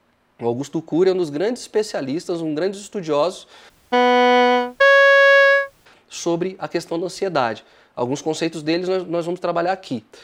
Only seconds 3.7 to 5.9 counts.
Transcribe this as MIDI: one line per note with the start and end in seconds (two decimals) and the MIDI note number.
3.93 4.66 59
4.81 5.60 73